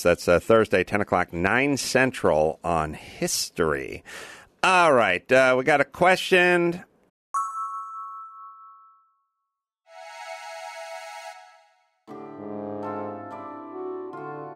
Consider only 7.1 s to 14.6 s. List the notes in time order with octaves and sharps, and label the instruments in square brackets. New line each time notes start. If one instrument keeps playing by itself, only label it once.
[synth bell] C#6 E6
[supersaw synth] E5 F#5 G#5 A#5 C7 C#7
[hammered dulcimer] A2 D3 G4
[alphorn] G#2
[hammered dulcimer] C4 F4 A4
D4 E4 D5
[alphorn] F#4
[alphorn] D3 [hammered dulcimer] F4 F#4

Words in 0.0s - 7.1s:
That's uh, Thursday, 10 o'clock, 9 Central on history. All right, uh, we got a question.